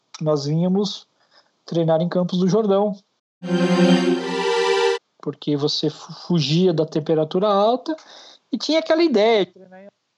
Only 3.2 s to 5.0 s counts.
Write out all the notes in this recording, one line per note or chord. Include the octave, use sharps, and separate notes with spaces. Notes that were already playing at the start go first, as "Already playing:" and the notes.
F3 F#3 C4 F4 G6
G4 A#4 A5 B5